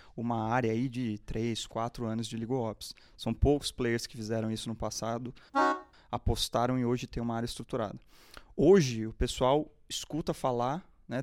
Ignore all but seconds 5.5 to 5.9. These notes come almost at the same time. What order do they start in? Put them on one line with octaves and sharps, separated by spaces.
C#4 D#4 F#4